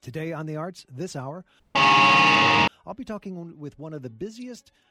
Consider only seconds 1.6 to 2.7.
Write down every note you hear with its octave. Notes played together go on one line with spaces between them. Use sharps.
D#3 C#4